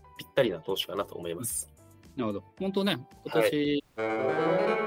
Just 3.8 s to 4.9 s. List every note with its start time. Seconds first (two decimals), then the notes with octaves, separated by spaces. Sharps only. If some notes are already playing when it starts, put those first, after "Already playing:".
3.98 A2
4.08 A2
4.18 C3
4.28 D#3
4.37 E3
4.47 F#3
4.58 G#3
4.67 A3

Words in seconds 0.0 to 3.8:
ぴったりな投手かなと思います。なるほど。本当ね、今年